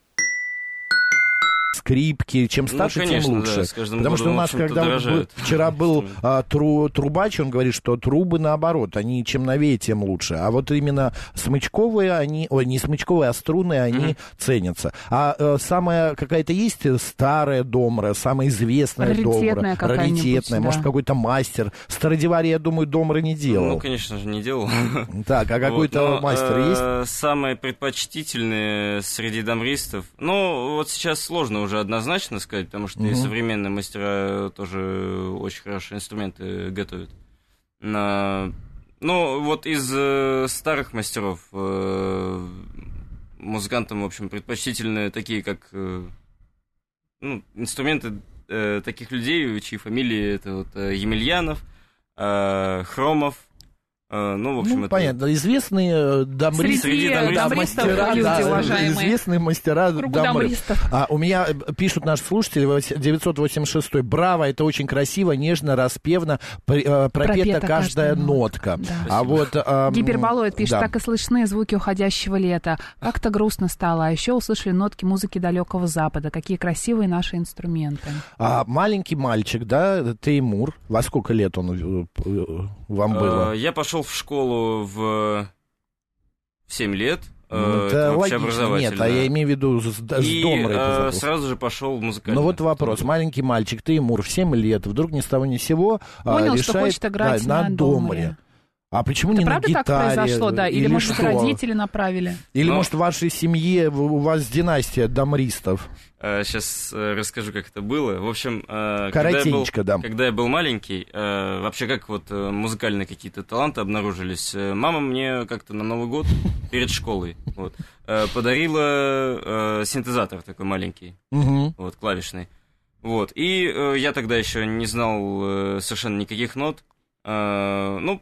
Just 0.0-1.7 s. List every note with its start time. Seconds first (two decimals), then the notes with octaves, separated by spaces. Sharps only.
0.19 B6
0.91 F#6
1.12 C7
1.42 E6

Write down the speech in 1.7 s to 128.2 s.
скрипки, чем ну, старше, ну, конечно, тем лучше. Да, Потому годом, что у нас, когда дорожают. вчера был а, тру, трубач, он говорит, что трубы наоборот, они чем новее, тем лучше. А вот именно смычковые, они, ой, не смычковые, а струнные, они mm-hmm. ценятся. А, а самая какая-то есть старая домра, самая известная раритетная домра, раритетная, да. может, какой-то мастер. Стародивари, я думаю, домры не делал. Ну, конечно же, не делал. Так, а какой-то вот, мастер э, есть? Самые предпочтительные среди домристов. Ну, вот сейчас сложно уже однозначно сказать, потому что и современные мастера тоже очень хорошие инструменты готовят. Ну, вот из э, старых мастеров э, музыкантам, в общем, предпочтительны такие, как ну, инструменты таких людей, чьи фамилии это вот Емельянов, э, Хромов, ну, в общем, ну, это... понятно. Известные э, домри... Среди, Среди да, мастера, люди, да, уважаемые. известные мастера домры. А, у меня э, пишут наши слушатели 986 Браво, это очень красиво, нежно, распевно, пропета, пропета каждая, каждая нотка. Да. А вот... А, Гиперболоид пишет, да. так и слышны звуки уходящего лета. Как-то грустно стало, а еще услышали нотки музыки далекого запада. Какие красивые наши инструменты. А, маленький мальчик, да, Теймур, во сколько лет он вам было? Я пошел в школу в 7 лет. Ну, э, это, логично, нет, а я имею в виду с, с и, Домрой. И сразу же пошел в музыкальный. Ну вот вопрос, студию. маленький мальчик, ты Тимур, в 7 лет, вдруг ни с того ни с сего а, Понял, решает что хочет играть да, на, на Домре. А почему это не правда на гитаре? так произошло, да? Или, или может, что? родители направили? Или, Но... может, в вашей семье, у вас династия домристов? Сейчас э, расскажу, как это было. В общем, э, когда я, был, да. когда я был маленький, э, вообще как вот музыкальные какие-то таланты обнаружились, мама мне как-то на Новый год перед школой вот, подарила синтезатор такой маленький, угу. вот, клавишный. Вот, и я тогда еще не знал совершенно никаких нот. Ну,